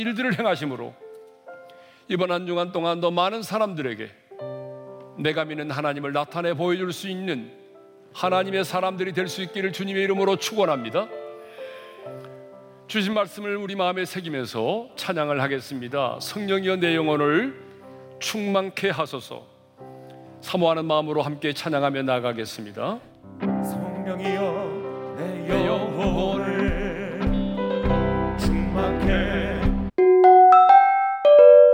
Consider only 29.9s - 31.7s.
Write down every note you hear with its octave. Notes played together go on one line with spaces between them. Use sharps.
F#4
F#5
E6
G5
D5
B4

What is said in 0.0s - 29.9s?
일들을 행하심으로 이번 한 주간 동안 더 많은 사람들에게 내가 믿는 하나님을 나타내 보여줄 수 있는 하나님의 사람들이 될수 있기를 주님의 이름으로 축원합니다. 주신 말씀을 우리 마음에 새기면서 찬양을 하겠습니다. 성령이여 내 영혼을 충만케 하소서. 사모하는 마음으로 함께 찬양하며 나가겠습니다. 성령이여 내 영혼을 충만케